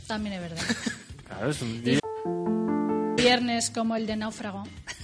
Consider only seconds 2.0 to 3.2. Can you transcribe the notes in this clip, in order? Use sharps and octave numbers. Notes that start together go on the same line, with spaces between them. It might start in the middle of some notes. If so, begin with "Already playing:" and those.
A4
F3
A3
D4
A4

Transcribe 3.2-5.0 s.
viernes como el de náufrago.